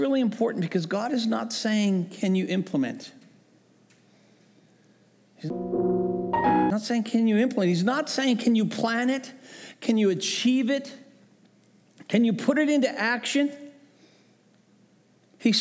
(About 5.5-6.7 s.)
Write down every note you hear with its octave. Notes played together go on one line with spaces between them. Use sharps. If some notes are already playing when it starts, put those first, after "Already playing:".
Already playing: F#3 B3 F4
F#3 B3 F4
A#5
F#3 B3 D#4 G#5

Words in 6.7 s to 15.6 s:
not saying, Can you implement? He's not saying, Can you plan it? Can you achieve it? Can you put it into action? He's